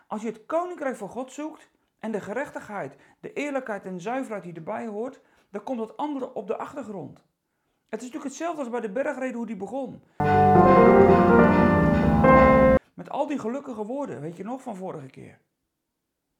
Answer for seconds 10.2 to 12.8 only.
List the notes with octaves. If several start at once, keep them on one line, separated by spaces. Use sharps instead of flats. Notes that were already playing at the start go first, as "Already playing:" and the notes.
Already playing: G2 D3 D4
G3
F3 G3 F4
C4 C5
C3 A#3 A#4
G3 G4
F2 G3 G4
F3 F4
G3 G4
A#3 A#4
F3 D4 D5
E2
D2
D2
C2 C4 C5
C2